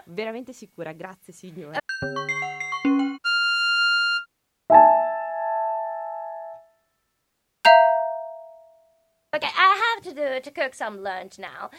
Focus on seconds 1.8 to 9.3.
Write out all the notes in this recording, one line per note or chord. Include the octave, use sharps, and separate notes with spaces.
G6
D3
C#6
C7
F#5
C7
C#6
C#4
G5
F6
E5 G#5 A5
E5 F5 A#5 G6